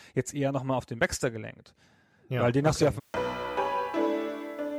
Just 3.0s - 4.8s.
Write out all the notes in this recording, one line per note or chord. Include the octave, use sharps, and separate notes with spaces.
B1 B4
G4 B4 C#5 G#5 B5
A3 D4 E4
D4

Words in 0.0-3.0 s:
jetzt eher noch mal auf den Baxter gelenkt. Ja, Weil den hast du ja okay.